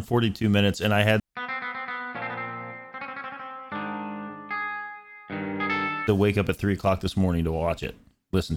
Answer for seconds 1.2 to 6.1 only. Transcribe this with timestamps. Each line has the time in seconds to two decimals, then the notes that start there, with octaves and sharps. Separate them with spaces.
1.37 B3
1.49 C4
1.62 B3
1.75 C4
1.88 B3
2.15 A#2 F3 C#4
2.22 C4
2.30 B3
2.37 C4
2.94 C4
3.01 C#4
3.08 C4
3.16 C#4
3.24 C4
3.32 C#4
3.40 C4
3.72 G#2 D#3 D4
4.51 G#4
5.30 G2 D#3
5.60 G#4
5.70 A4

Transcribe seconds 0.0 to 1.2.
forty-two minutes, and I had